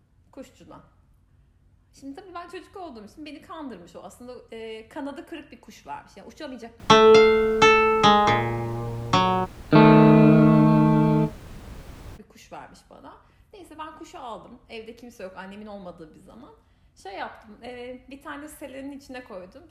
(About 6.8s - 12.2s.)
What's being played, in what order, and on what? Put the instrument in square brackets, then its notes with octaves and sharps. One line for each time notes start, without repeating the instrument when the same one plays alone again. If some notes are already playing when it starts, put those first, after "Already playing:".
[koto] A3
F5
A4
G#3
A#2
F#3
[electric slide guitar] D#3 A3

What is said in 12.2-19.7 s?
bir kuş vermiş bana. Neyse ben kuşu aldım. Evde kimse yok. Annemin olmadığı bir zaman. Şey yaptım. e, bir tane selenin içine koydum.